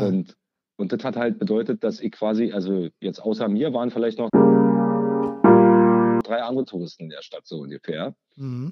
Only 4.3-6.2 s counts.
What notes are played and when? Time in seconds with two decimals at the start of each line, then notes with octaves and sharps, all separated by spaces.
4.33 C#3 G3 A#3
5.44 A#2 G3 A#3 F4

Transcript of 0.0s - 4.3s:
Und und das hat halt bedeutet, dass ich quasi, also jetzt außer mir waren vielleicht noch